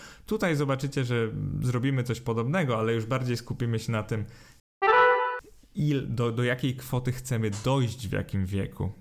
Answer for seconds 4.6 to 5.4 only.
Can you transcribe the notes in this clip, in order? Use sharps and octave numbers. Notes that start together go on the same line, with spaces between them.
G4
A4
B4